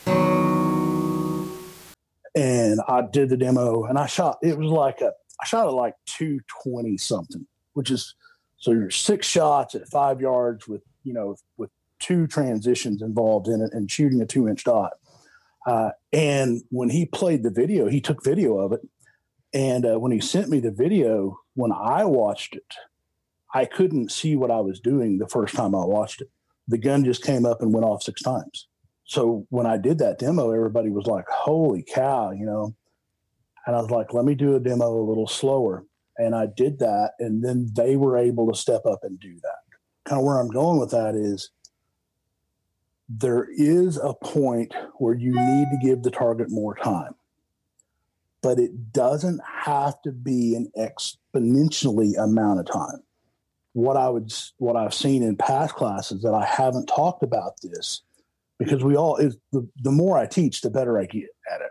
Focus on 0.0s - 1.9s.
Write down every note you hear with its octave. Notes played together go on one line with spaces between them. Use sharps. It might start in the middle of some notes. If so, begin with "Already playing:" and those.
E2 D#3 F#3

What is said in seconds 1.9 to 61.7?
And I did the demo, and I shot. It was like a, I shot at like two twenty something, which is so you're six shots at five yards with you know with two transitions involved in it and shooting a two inch dot. Uh, and when he played the video, he took video of it. And uh, when he sent me the video, when I watched it, I couldn't see what I was doing the first time I watched it. The gun just came up and went off six times. So when I did that demo, everybody was like, holy cow, you know. And I was like, let me do a demo a little slower. And I did that, and then they were able to step up and do that. Kind of where I'm going with that is there is a point where you need to give the target more time, but it doesn't have to be an exponentially amount of time. What I would, what I've seen in past classes that I haven't talked about this because we all is the, the more I teach, the better I get at it,